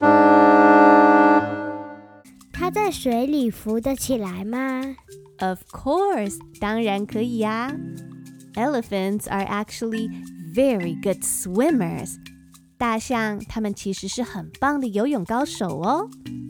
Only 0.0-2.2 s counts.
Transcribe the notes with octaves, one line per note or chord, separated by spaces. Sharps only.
G#2 D4